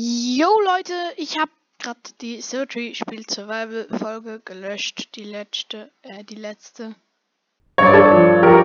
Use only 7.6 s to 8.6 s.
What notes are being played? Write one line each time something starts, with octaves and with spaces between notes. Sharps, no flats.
G2 C#5
D5
A4 C#5
F3
F3 G4 A#4